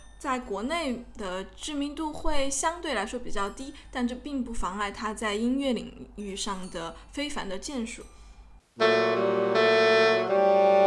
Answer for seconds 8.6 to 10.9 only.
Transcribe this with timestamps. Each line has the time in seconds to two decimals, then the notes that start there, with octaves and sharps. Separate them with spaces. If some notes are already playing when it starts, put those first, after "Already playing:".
8.80 A#2 F#3 A3
9.16 G3
9.54 A3
10.29 A2 F#3 G3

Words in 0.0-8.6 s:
在国内的知名度会相对来说比较低，但这并不妨碍他在音乐领域上的非凡的建树。